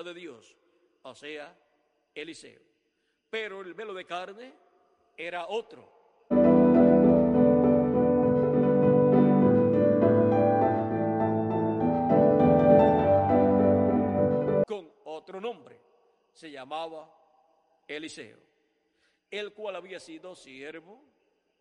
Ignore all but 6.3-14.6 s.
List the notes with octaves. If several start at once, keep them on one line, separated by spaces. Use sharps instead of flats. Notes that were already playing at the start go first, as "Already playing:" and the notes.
Already playing: E2 E3 G3 B3 D4 A4 B4 D5
E2 B4 E5
E3 G3 B3 D4 B4 E5
E2 A4 D5
D3 B3 D4 B4
E2 A4 D5
D3 B3 D4 B4
D3 B4
A4
G3 B3 D4
B4
D3 B4
G3 B3 D4 A4
A2 B4
A3 D4
A2 B4 E5
A3 D4 D5 G5
A2 E5 A5
E3 A3 D5 G5
A2 E5 A5
E3 A3 E5 A5
E2 D5 G5
D3 A3 D4 B4 E5
E2 D5 G5
D5 G5
D3 A3 D4
E5 A5
G2 D5 G5
G3 B3 D4 B4 E5
G2 A4 D5
G3 B3 D4 A4
D5
D3 B4
B4
G3 A4 D5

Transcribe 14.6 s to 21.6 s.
con otro nombre. Se llamaba Eliseo, el cual había sido siervo